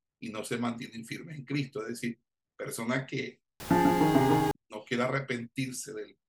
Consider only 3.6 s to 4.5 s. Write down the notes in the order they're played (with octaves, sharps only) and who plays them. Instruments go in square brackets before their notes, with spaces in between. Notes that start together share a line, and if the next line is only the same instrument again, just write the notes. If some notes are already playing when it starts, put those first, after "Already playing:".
[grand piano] F3 [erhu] G#4
[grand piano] F3
D#3
C3
D#3